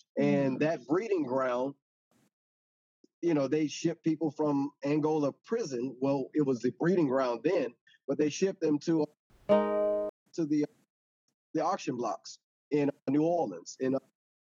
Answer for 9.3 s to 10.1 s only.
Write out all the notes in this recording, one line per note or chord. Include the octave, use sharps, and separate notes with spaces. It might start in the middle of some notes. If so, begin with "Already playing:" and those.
G#3 D#4 A#4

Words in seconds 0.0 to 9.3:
And mm-hmm. that breeding ground, you know, they shipped people from Angola prison. Well, it was the breeding ground then, but they shipped them to